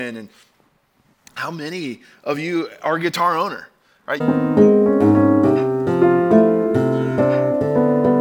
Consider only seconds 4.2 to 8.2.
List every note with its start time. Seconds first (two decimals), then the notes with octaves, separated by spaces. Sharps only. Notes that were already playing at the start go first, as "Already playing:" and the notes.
Already playing: D#3 A#3 B3
4.28 C4
4.57 G#3 C4
4.86 C#4
5.00 G#2
5.15 C#4
5.43 C3 G4
5.87 F3
6.02 F4
6.30 A3 E4
6.74 C3
7.18 C4 D4
7.61 D3
7.76 B3
8.04 G3 B3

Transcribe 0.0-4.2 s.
in. And how many of you are a guitar owner? Right?